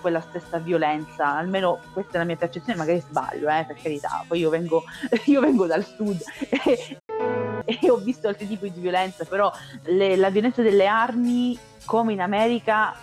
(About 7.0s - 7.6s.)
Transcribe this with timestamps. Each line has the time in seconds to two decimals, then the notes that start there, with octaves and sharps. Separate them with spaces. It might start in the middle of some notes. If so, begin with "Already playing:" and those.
7.09 A4
7.19 A2 B3 B4
7.37 G#3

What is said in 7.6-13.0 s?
e ho visto altri tipi di violenza, però le- la violenza delle armi come in America